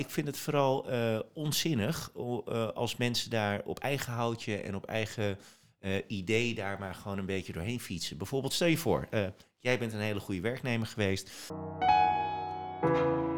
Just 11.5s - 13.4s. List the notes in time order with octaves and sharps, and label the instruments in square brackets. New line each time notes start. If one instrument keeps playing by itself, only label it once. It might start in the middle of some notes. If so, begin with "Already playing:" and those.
Already playing: [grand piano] F#2 D#3
F#5
G#5
E2 C#3 E3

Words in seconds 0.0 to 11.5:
ik vind het vooral uh, onzinnig uh, als mensen daar op eigen houtje en op eigen uh, idee daar maar gewoon een beetje doorheen fietsen. Bijvoorbeeld, stel je voor, jij bent een hele goede werknemer geweest,